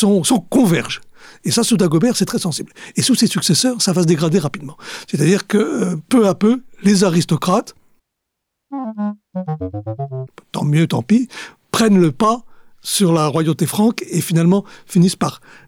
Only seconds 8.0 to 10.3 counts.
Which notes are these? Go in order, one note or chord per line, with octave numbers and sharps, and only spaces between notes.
C#4
C4
A3
G#3
F#3
D#3
F#2
G#2
A2
C#3
C3